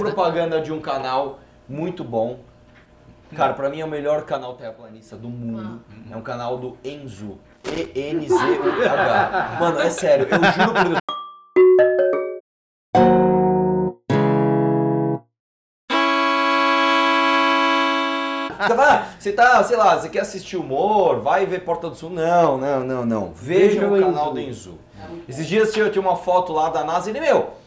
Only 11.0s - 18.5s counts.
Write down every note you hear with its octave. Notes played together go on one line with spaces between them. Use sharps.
D6
F#4
D#5
C#5
G#4
D#2 F#3 C5 F#5
C#3 E3 G#3
C#4 E4